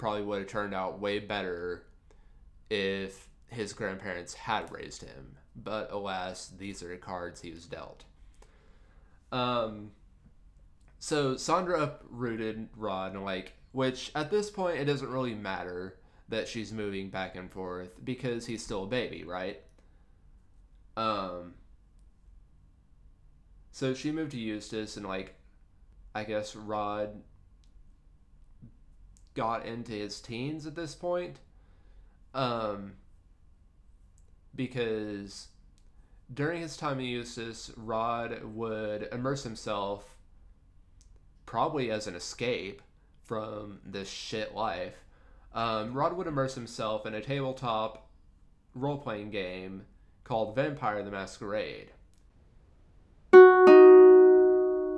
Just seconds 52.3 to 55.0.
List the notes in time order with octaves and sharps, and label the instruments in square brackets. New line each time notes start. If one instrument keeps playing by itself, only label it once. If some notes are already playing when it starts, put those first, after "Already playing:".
[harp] F#4
D#4